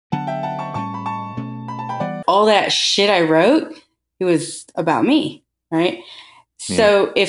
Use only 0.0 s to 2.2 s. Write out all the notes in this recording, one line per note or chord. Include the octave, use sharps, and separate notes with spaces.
D3 F#3 B3 F#5 A5
E5 G5
F#5 A5
A5 C#6
A2 G3 C#4 A5 C#6
B5
A5 C#6
B2 A3 C#4
B5
A5
G5 B5
E3 G3 B3 D5 F#5